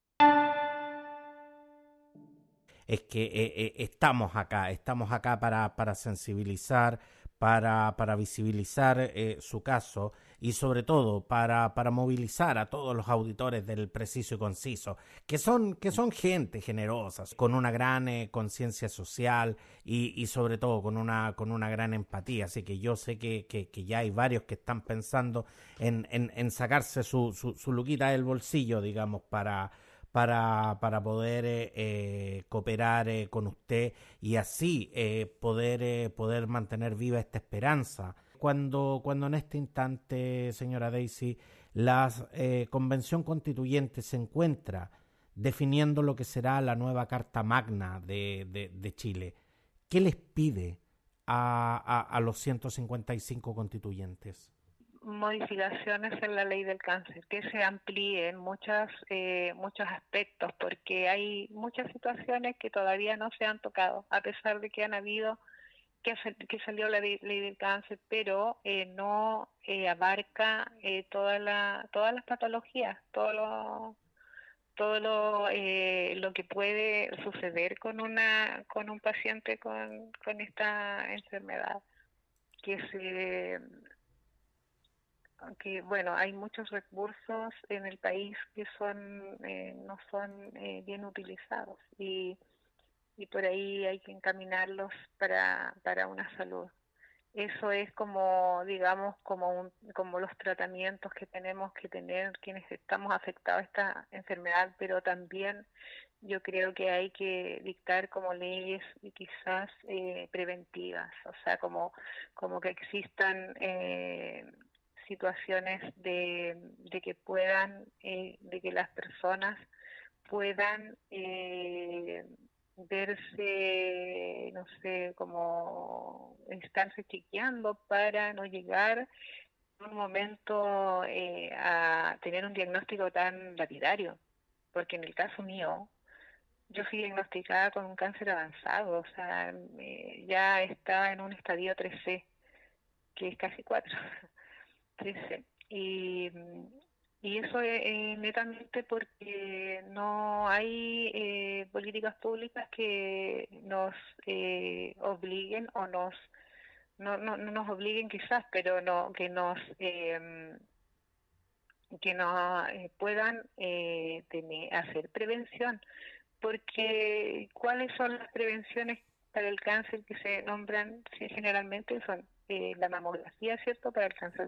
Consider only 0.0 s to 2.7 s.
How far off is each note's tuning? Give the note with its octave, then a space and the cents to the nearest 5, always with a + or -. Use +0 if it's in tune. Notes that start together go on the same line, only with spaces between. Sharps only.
D4 +0 A5 -10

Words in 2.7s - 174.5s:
es que estamos acá, estamos acá para, para sensibilizar, para, para visibilizar eh, su caso y sobre todo para, para movilizar a todos los auditores del preciso y conciso, que son, que son gente generosa, con una gran eh, conciencia social y, y, sobre todo con una, con una gran empatía. Así que yo sé que, que, que ya hay varios que están pensando en, en, en sacarse su, su, su luquita del bolsillo, digamos, para para, para poder eh, eh, cooperar eh, con usted y así poder, poder mantener viva esta esperanza. Cuando, cuando en este instante, señora Daisy, la convención constituyente se encuentra definiendo lo que será la nueva Carta Magna de, de, Chile, ¿qué les pide a, a, a los 155 constituyentes? Modificaciones en la ley del cáncer, que se amplíen muchas, eh, muchos aspectos, porque hay muchas situaciones que todavía no se han tocado, a pesar de que han habido, que, que salió la ley, del cáncer, pero eh, no eh, abarca toda la, todas las patologías, todo lo, todo lo, lo que puede suceder con, una, con un paciente con, con esta enfermedad que se aunque bueno hay muchos recursos en el país que son eh, no son eh, bien utilizados y, y por ahí hay que encaminarlos para, para una salud. Eso es como digamos como un, como los tratamientos que tenemos que tener quienes estamos afectados a esta enfermedad pero también yo creo que hay que dictar como leyes quizás eh, preventivas o sea como como que existan eh, situaciones de, que puedan, eh, de que las personas puedan eh, verse, no sé, como estarse chequeando para no llegar en un momento eh, a tener un diagnóstico tan lapidario, porque en el caso mío, yo fui diagnosticada con un cáncer avanzado, o sea, ya está en un estadio 3C, que es casi 4. Y, y eso es, netamente porque no hay eh, políticas públicas que nos eh, obliguen o nos no, no, no, nos obliguen quizás, pero no que nos eh, que nos puedan tener, hacer prevención, porque cuáles son las prevenciones para el cáncer que se nombran generalmente son eh, la mamografía, ¿cierto?, para el cáncer